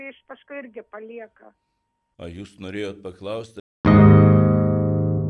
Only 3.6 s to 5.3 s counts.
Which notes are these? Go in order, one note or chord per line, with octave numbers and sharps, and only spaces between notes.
D#2 G#2 D#5